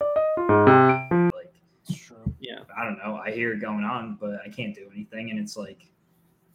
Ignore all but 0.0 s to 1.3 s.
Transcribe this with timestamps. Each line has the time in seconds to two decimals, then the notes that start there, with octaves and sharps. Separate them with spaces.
0.01 D5
0.16 D#5
0.37 F4
0.49 G#2
0.67 C3
0.89 D7
1.11 F3